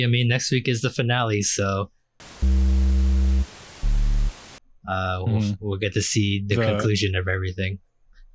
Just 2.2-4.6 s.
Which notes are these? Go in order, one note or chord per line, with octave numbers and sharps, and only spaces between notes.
C2
D1